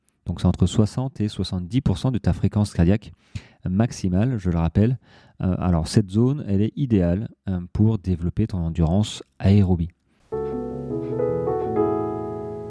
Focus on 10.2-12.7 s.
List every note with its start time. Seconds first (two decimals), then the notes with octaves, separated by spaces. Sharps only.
10.32 C#2 F#4 A4
10.52 B3
10.71 C#3
10.90 B2 E4 G#4
11.09 B2 A4
11.19 G#4 B4
11.28 E2
11.47 E3 F#4 A4
11.61 A2 F#4 A4
11.76 E4 G#4
11.85 A2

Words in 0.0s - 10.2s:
Donc c'est entre 60 et 70% de ta fréquence cardiaque maximale, je le rappelle. Alors cette zone, elle est idéale pour développer ton endurance aérobie.